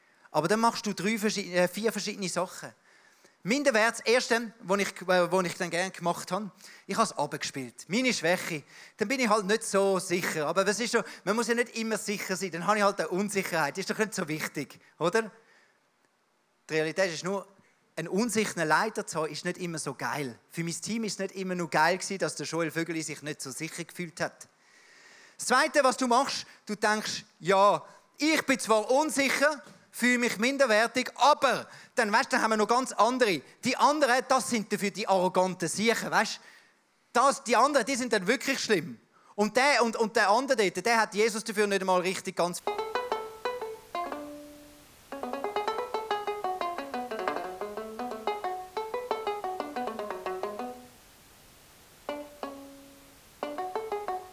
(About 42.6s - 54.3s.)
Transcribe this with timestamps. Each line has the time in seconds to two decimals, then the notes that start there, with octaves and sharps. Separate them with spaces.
42.67 G#4
42.78 A4
42.95 B4
43.12 A4
43.45 B4
43.61 A4
43.95 F4
44.06 C#4
44.12 D4
45.12 C#4
45.23 B3
45.33 C#4
45.44 G#4
45.56 G#4
45.68 A4
45.78 B4
45.94 A4
46.11 G#4
46.27 G#4
46.44 F#4
46.61 F4
46.78 C#4
46.94 B3
47.11 A3
47.19 F#3
47.28 D3
47.36 F3
47.44 F#3
47.61 G#3
47.77 A3
47.99 B3
48.11 A3
48.27 G#4
48.44 F#4
48.77 A4
48.94 B4
49.11 A4
49.27 G#4
49.44 F#4
49.60 D4
49.76 B3
49.87 A3
49.99 G#3
50.10 F#3
50.26 F#3
50.43 G#3
50.59 B3
52.09 D4
52.43 C#4
53.43 D4
53.58 F#4
53.75 A4
53.92 G#4
54.08 F#4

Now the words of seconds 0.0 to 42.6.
Aber dann machst du drei, äh, vier verschiedene Sachen. Minderwert, das erste, was ich, äh, was ich dann gerne gemacht habe, ich habe es abgespielt. Meine Schwäche. Dann bin ich halt nicht so sicher. Aber was ist so, man muss ja nicht immer sicher sein. Dann habe ich halt eine Unsicherheit. Das ist doch nicht so wichtig, oder? Die Realität ist nur, einen unsicheren Leiter zu haben, ist nicht immer so geil. Für mein Team ist es nicht immer nur geil gewesen, dass der Joel Vögeli sich nicht so sicher gefühlt hat. Das Zweite, was du machst, du denkst, ja, ich bin zwar unsicher, fühle mich minderwertig, aber dann, weißt, dann haben wir noch ganz andere. Die anderen, das sind dafür die arroganten Siechen, weißt? Das, die anderen, die sind dann wirklich schlimm. Und der, und, und der andere dort, der hat Jesus dafür nicht einmal richtig ganz